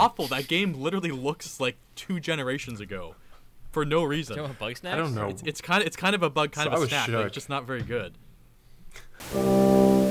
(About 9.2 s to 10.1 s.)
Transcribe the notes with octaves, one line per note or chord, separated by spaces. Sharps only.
C2 G3 D5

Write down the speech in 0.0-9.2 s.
Awful. That game literally looks like two generations ago, for no reason. Do you know what Bugsnax? I don't know. It's, it's kind of it's kind of a bug, kind So of a was snack. but. It's just not very good.